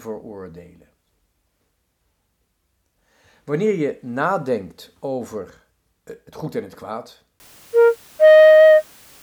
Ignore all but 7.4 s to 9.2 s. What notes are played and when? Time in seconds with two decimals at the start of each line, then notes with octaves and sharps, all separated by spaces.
7.74 A#4
8.21 D#5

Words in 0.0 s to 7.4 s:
veroordelen. Wanneer je nadenkt over het goed en het kwaad,